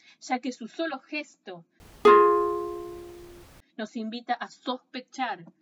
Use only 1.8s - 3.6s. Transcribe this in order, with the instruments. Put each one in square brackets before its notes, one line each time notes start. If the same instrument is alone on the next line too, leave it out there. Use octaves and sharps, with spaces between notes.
[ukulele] F4 G#4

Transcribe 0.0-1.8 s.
ya que su solo gesto